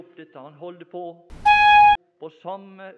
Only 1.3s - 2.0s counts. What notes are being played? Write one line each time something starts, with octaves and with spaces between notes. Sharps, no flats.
G#5